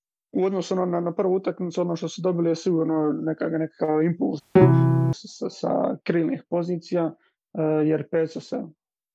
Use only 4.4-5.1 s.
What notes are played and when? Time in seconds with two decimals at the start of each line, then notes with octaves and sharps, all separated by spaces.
4.55 F#3
4.61 C3 E3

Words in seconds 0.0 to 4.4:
u odnosu na, na prvu utakmicu, ono što su dobili je sigurno nekakav, nekakav impuls